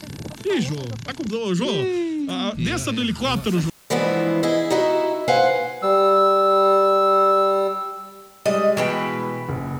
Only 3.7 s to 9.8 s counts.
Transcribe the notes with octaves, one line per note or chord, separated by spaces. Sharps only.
G2 E3 F3 G#3 B3 E4
E4 G#4 D#5
D#4 E4 F#4 D#5 E5
B4 C5 F5 F#5 G#5
G3 E6
G3 G#3 D#5
B2 E3 G#3 B4 G5
F#1